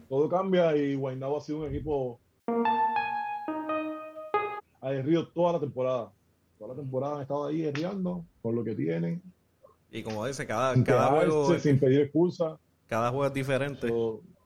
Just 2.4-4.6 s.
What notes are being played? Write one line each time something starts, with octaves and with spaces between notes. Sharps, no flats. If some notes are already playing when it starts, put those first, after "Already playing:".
A#3
A5
G#5
D#4
D#5
G#4